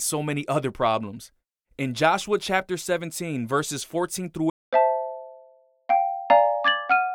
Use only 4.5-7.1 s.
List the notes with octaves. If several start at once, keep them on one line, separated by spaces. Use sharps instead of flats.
C5 E5 A5
F5 G5
D5 F5 G#5 A#5
D6 G#6 A6 F#7
F#5 F6 D#7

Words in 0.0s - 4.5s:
so many other problems. In Joshua chapter 17, verses 14 through